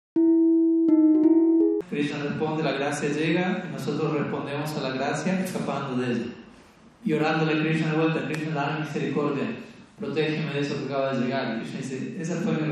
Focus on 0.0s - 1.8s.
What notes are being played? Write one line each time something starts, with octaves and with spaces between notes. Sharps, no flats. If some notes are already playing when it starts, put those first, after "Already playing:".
E4
D#4
F#4
E4
G#4